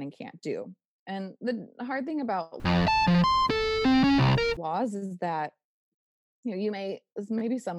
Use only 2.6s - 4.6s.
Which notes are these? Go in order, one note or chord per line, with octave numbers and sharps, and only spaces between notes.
F2
A5
F3
C6
A4
C4
C#4
C2
A#4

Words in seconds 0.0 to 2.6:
and can't do. And the hard thing about